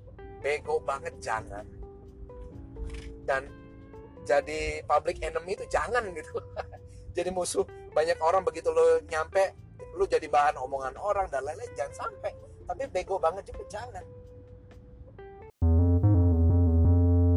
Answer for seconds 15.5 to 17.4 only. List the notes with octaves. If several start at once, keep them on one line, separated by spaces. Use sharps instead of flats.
E2
F2
G#2
F2
E2
F2
E2
F2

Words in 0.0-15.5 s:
bego banget jangan. Dan jadi public enemy itu jangan gitu. Jadi musuh banyak orang begitu lo nyampe lu jadi bahan omongan orang dan lain-lain jangan sampai. Tapi bego banget juga jangan.